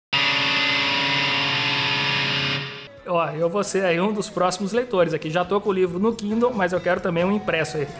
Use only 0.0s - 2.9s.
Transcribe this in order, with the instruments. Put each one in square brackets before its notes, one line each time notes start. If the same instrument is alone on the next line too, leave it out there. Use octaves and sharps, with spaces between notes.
[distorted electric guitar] C#3 D4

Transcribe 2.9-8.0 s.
Ó, eu vou ser aí um dos próximos leitores aqui. Já tô com o livro no Kindle, mas eu quero também um impresso aí.